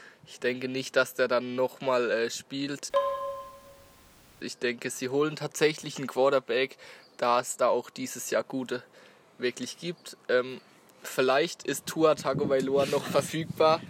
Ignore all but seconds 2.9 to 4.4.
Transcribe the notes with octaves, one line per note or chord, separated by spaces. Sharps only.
C#5 C6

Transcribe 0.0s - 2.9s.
Ich denke nicht, dass der dann nochmal äh, spielt.